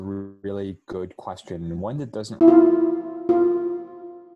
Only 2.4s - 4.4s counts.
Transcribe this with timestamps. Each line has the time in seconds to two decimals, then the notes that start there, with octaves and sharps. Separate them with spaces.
2.41 E4
2.48 F4
3.29 F4